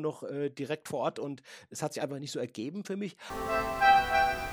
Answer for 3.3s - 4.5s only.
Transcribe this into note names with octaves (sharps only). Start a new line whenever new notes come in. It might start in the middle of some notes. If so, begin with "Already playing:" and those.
Already playing: A3 C4 G4
C5 E5
B3 F#4 E5 G5
E5 G5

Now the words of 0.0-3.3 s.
noch äh, direkt vor Ort und es hat sich einfach nicht so ergeben für mich.